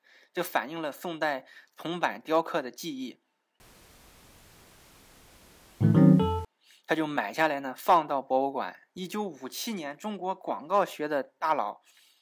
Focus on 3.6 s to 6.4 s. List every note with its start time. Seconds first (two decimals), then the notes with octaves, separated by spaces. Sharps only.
5.81 A2 D3 E3 A3
5.95 D#3 F#3 C4 C#4
6.20 F2 A4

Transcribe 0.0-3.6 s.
这反映了宋代铜板雕刻的技艺。